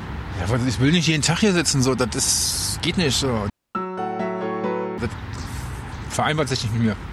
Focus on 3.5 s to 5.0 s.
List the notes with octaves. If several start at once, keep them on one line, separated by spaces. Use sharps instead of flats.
F#3 E6
A2 F#5
F#3 E5
A2 C#5
F#3 B4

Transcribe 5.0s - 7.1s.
Das vereinbart sich nicht mit mir.